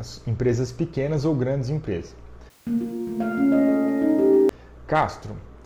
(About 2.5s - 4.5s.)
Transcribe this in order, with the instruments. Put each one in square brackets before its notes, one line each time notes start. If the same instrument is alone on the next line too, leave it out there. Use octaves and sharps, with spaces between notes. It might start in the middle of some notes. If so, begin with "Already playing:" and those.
[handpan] A#3
F4
A3
F5
C#4
D#5
A4
D#5
D#4
G4
G4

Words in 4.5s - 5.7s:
Castro,